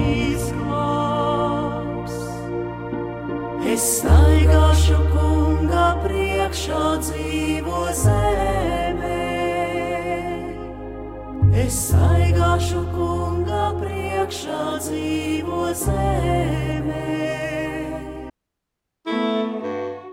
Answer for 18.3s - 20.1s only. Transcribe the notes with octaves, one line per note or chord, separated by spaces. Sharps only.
A3 B3 E4
G2 F#4